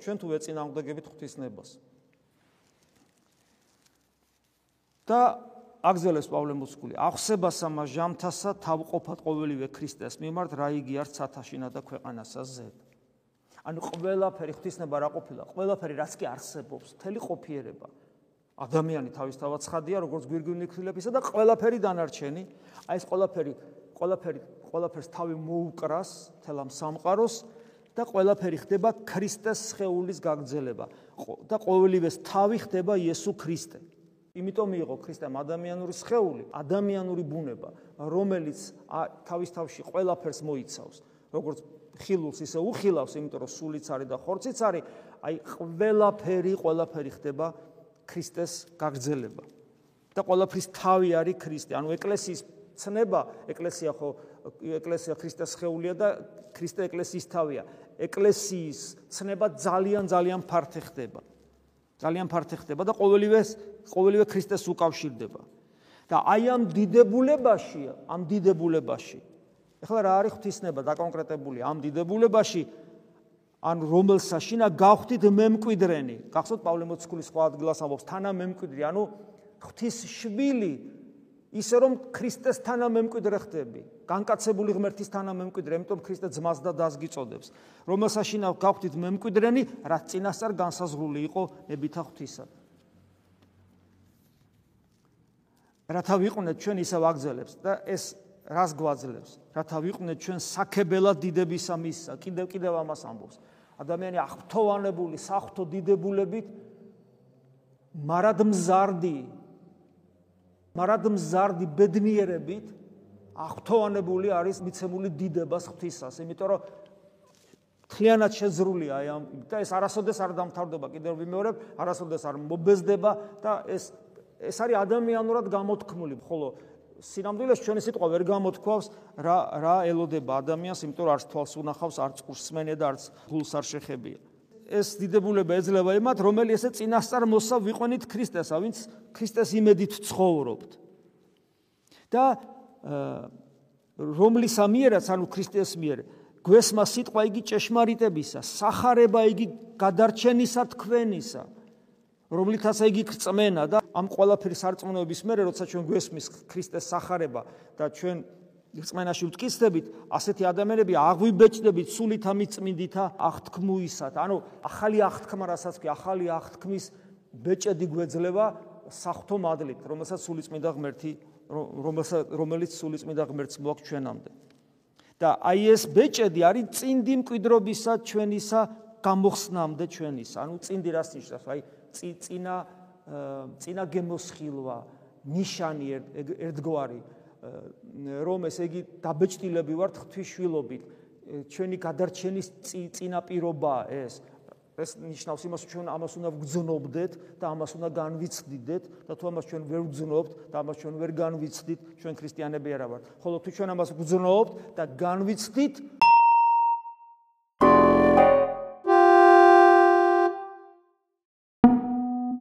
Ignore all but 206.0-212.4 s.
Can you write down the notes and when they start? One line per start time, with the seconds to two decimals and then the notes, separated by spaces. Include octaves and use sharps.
206.02 A#5
207.61 F1 G#3 F#4 D5 B5 C6
208.17 C#5 D#5 F#5 G5
208.86 F4 G4
211.64 B3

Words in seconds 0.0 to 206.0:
ჩვენ თუ ეწინააღმდეგებით ღვთის ნებას? და აგზელეს პავლე მოციქული აღსებასა მა ჟამთასა თავყოფად ყოველივე ქრისტეს მიმართ რა იგი არ ცათაშინა და ქვეყანასა ზედ. ანუ ყველაფერი ღვთისნება რა ყოფილა? ყველაფერი რაც კი არსებობს? თელი ყოფიერება ადამიანი თავისთავად ცხადია როგორც გვირგვინი ქრილებისა და ყველაფერი დანარჩენი. აი ეს ყველაფერი ყველაფერი ყველაფერს თავი მოუკრას თელამ სამყაროს და ყველაფერი ხდება ქრისტეს შეეულის გაგრძელება. და ყოველივეს თავი ხდება იესო ქრისტე. იმიტომ მიიღო ქრისტემ ადამიანური შეეული, ადამიანური ბუნება, რომელიც თავის თავში ყველაფერს მოიცავს, როგორც ხილულს ისე უხილავს, იმიტომ რომ სულიც არის და ხორციც არის, აი ყველაფერი, ყველაფერი ხდება ქრისტეს გაგრძელება. და ყველაფრის თავი არის ქრისტე. ანუ ეკლესიის ცნება, ეკლესია ხო ეკლესია ქრისტეს შეეულია და ქრისტე ეკლესიის თავია. ეკლესიის ცნება ძალიან ძალიან ფართე ხდება. ძალიან ფართე ხდება და ყოველივე ყოველივე ქრისტეს უკავშირდება. და აი ამ დიდებულებაში, ამ დიდებულებაში. ეხლა რა არის ღვთისნება დაკონკრეტებული ამ დიდებულებაში? ან რომელსა შინა გავხდით მემკვიდრენი. გახსოვთ პავლე მოციქულის სხვა ადგილას ამბობს თანა მემკვიდრი, ანუ ღვთის შვილი ისე რომ ქრისტეს თანამემკვიდრე ხდები, განკაცებული ღმერთის თანამემკვიდრე, იმიტომ ქრისტე ძმას და დას გიწოდებს. რომელსაშინა გავხდით მემკვიდრენი, რაც წინასწარ განსაზღვრული იყო ნებითა ღვთისა. რათა ვიყვნენ ჩვენ ისევ აგზელებს და ეს რას გვაძლევს? რათა ვიყვნენ ჩვენ საქებელად დიდებისა მისსა, კიდევ კიდევ ამას ამბობს. ადამიანი აღფრთოვანებული სახთო დიდებულებით მარადმზარდი მარადმზარდი ბედნიერებით აღთოვანებული არის მიცემული დიდებას ღვთისას, იმიტომ რომ თლიანად შეზრულია აი ამ და ეს არასოდეს არ დამთავრდება. კიდევ ვიმეორებ, არასოდეს არ მობეზდება და ეს ეს არის ადამიანურად გამოთქმული, ხოლო სინამდვილეს ჩვენი სიტყვა ვერ გამოთქვავს რა რა ელოდება ადამიანს, იმიტომ რომ არც თვალს უნახავს, არც ყურსმენია და არც გულს არ შეხებია. ეს დიდებულება ეძლევა იმათ, რომელი ესე წინასწარ მოსა ვიყვანით ქრისტესა, ვინც ქრისტეს იმედით ცხოვრობთ. და რომლისა მიერაც, ანუ ქრისტეს მიერ გვესმა სიტყვა იგი ჭეშმარიტებისა, сахарება იგი გადარჩენისა თქვენისა, რომლითაც იგი გწმენა და ამ ყველაფრის არწმუნოების მერე, როცა ჩვენ გვესმის ქრისტეს სახარება და ჩვენ რწმენაში ვტკიცდებით, ასეთი ადამიანები აღვიბეჭდებით სულითა მიწმინდითა აღთქმუისად. ანუ ახალი აღთქმა, რასაც კი ახალი აღთქმის ბეჭედი გვეძლევა სახთო მადლით, რომელსაც სულიწმინდა ღმერთი რომელიც სულიწმინდა ღმერთს მოაქვს ჩვენამდე. და აი ეს ბეჭედი არის წინდი მკვიდრობისა ჩვენისა გამოხსნამდე ჩვენის. ანუ წინდი რას ნიშნავს? აი წინა წინა გემოსხილვა, ნიშანი ერთგვარი. რომ ესე იგი დაბეჭდილები ვართ ღვთისშვილობით ჩვენი გადარჩენის წინაპირობა ეს. ეს ნიშნავს იმას რომ ჩვენ ამას უნდა ვგზნობდეთ და ამას უნდა განვიცდიდეთ და თუ ამას ჩვენ ვერ ვგზნობთ და ამას ჩვენ ვერ განვიცდით ჩვენ ქრისტიანები არა ვართ. ხოლო თუ ჩვენ ამას ვგზნობთ და განვიცდით